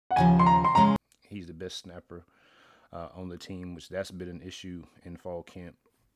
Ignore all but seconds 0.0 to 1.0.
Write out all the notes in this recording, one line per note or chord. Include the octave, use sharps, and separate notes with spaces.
F#5
D#2 C#3 F3 G#5
C6
A#5
C6
C#3 G#3 C#4 A#5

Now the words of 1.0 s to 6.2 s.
he's the best snapper uh, on the team, which that's been an issue in fall camp.